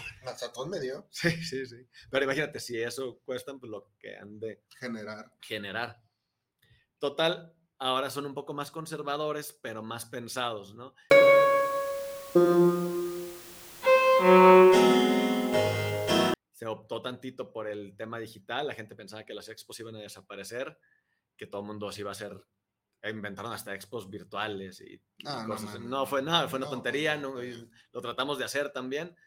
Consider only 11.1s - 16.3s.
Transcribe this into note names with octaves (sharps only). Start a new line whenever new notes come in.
C#5
F3
C5
F#3
F#3 G#3 B3 C4
G#2 D#3
D#3 F#3 A3 B3 E4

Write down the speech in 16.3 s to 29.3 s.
Se optó tantito por el tema digital, la gente pensaba que las expos iban a desaparecer, que todo el mundo se iba a hacer, inventaron hasta expos virtuales y, Ah, no, cosas. No, fue nada, fue una tontería, lo tratamos de hacer también.